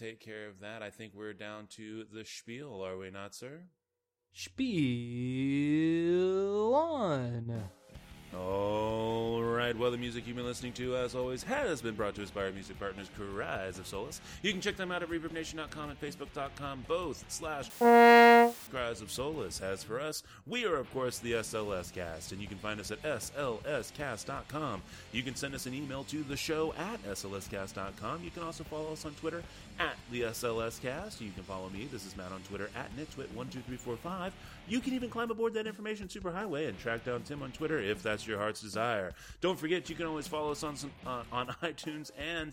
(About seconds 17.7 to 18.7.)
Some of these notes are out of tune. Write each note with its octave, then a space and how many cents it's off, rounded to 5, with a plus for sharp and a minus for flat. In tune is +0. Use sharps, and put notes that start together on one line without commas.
A#3 +20